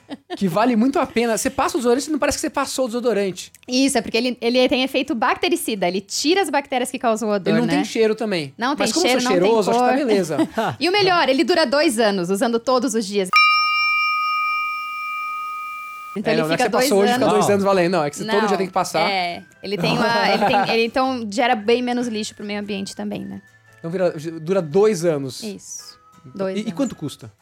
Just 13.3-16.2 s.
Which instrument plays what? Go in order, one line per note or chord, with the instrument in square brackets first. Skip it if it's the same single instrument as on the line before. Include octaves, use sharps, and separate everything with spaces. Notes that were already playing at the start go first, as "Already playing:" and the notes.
[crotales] D#6 D7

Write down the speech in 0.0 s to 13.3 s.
que vale muito a pena. Você passa o desodorante e não parece que você passou o desodorante. Isso, é porque ele, ele tem efeito bactericida, ele tira as bactérias que causam o odor, Ele não né? tem cheiro também. Não Mas tem como cheiro, eu sou não tem cheiroso, acho que tá beleza. E o melhor, ele dura dois anos, usando todos os dias.